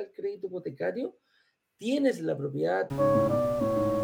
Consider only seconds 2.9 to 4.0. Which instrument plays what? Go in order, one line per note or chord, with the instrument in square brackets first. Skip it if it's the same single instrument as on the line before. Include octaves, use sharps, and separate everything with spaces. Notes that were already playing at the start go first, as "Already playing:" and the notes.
Already playing: [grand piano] C#3
[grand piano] G#2 [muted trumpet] C#5
[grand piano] A2
[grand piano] B2 [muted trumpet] D5
[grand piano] A2 [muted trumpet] C#5
[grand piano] G#2